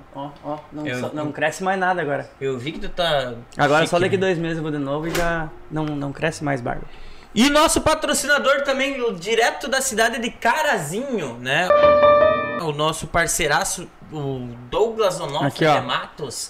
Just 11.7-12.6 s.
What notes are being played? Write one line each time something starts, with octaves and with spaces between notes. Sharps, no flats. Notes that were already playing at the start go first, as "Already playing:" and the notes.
Already playing: D5
D5
D5
D#5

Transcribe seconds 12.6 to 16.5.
O nosso parceiraço, o Douglas Onofre de Matos.